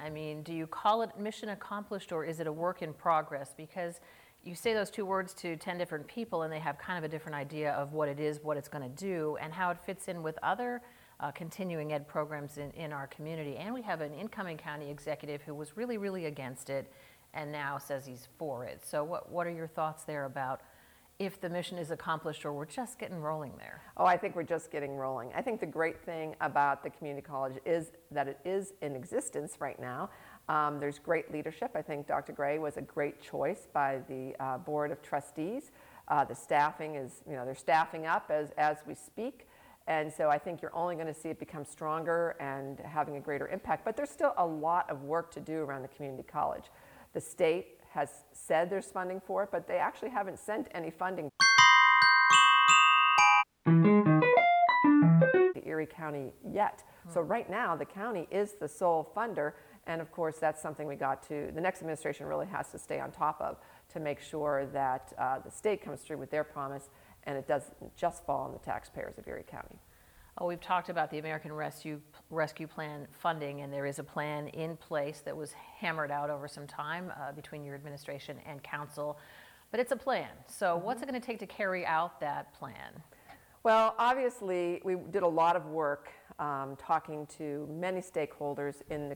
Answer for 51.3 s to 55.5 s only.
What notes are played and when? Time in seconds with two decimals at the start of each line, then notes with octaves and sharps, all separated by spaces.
51.40 C#6 G6 C7
51.58 B5 C6 D#6 A#6 C7
52.02 G6
52.30 C#6 D#6 E7 F#7
52.68 D#6 E7 F7
53.18 G#5 B5 D7
53.67 E3
53.85 G#3
54.06 D#3
54.22 B4
54.37 F5
54.69 B5
54.84 D4
55.02 E3
55.22 C5
55.34 F#4